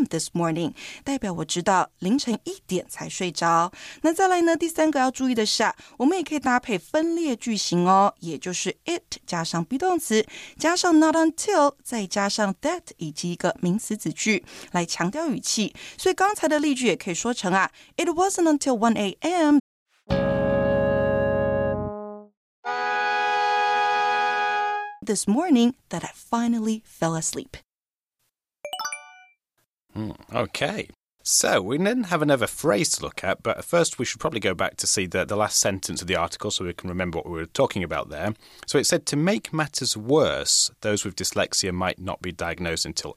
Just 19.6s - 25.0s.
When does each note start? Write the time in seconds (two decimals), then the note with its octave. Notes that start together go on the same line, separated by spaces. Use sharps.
20.10 F#1 B1 G#3 C#5
22.67 G#4 B4 F#5 G#5